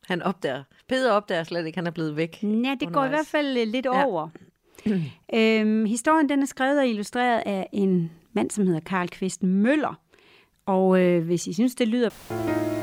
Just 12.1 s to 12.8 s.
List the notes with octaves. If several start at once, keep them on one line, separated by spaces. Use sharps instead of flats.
A2 F4
E4
D#4 F4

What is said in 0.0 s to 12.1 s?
Han opdager. Peder opdager slet ikke, at han er blevet væk. Ja, det går i undervejs. hvert fald øh, lidt Ja. over øhm, historien den er skrevet og illustreret af en mand, som hedder Karl Kvist Møller. Og øh, hvis I synes, det lyder